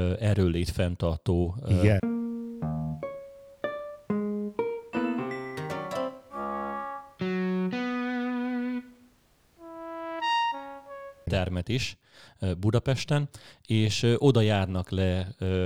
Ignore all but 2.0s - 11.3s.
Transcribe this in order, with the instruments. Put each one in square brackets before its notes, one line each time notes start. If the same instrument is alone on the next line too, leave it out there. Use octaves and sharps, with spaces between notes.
[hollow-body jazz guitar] A#3
D#2
C#5
D5
G#3
A#4
[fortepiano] A#3 B4 [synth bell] B3 E4 E7
[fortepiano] C3
[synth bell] B6
[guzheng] D#3
[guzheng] F#3 C#4 [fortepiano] D4 D5
[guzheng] C4 E4 [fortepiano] D5 E5
[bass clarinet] C#2 [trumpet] C#4 [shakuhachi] D6
[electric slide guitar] F#3
B3
[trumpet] E4
A#5
C#4
C#5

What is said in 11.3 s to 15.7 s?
termet is Budapesten, és oda járnak le